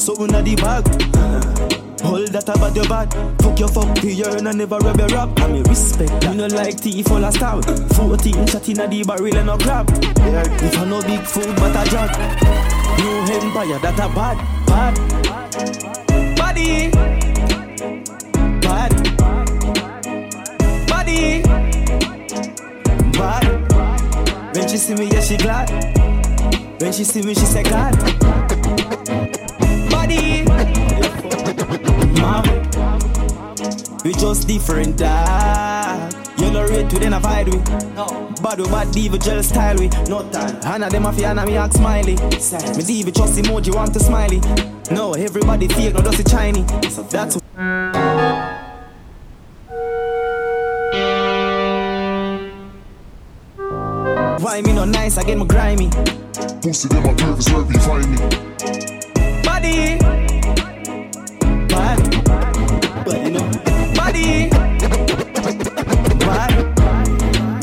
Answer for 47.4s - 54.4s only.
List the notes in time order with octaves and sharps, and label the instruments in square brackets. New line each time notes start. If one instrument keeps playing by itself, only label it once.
[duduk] F#3
[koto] C3 D#3 C#4 [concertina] F#4 C#5 [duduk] A#4
[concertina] B3 G#5 A5
[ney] A#4 [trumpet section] F#5
[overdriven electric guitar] G3
[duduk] G4
[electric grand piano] G#1
[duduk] C5
[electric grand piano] G1 D#5 B5 [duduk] B3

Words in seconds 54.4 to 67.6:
why me no nice, I get my grimy. Pussy them a nervous where we find me. Body. Bad. But you know. Body. Bad.